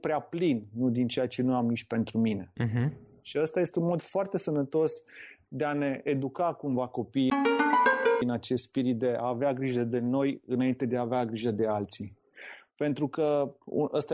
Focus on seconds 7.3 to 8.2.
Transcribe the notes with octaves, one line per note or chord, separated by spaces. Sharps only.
C#4
A#4
D4
B5
C5
A#4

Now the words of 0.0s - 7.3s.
prea plin, nu din ceea ce nu am nici pentru mine. Uh-huh. Și ăsta este un mod foarte sănătos de a ne educa cumva copiii